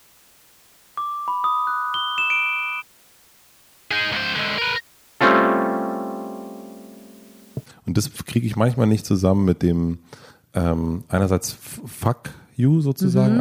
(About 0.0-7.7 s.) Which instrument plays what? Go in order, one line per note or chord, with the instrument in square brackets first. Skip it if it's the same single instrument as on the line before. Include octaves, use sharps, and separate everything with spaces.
[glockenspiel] D6
B5
D#6
F#6
G7
E7
D7
[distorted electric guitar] D#4 G#4
C#2 C5
G#2 D3
A#4 B4
[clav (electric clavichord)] G3 A3 C4 C#4 F4 A4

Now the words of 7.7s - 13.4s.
Und das kriege ich manchmal nicht zusammen mit dem ähm, einerseits Fuck you sozusagen, mhm.